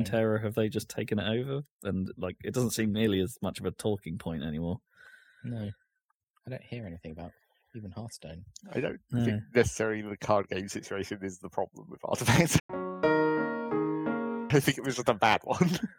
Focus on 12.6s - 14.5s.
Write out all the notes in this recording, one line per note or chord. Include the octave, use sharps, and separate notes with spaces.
F#3 C#4
D#3 A#4 D#5
A#3 C#4
D#3 G#4
A#3 C#4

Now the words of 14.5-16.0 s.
I think it was just a bad one.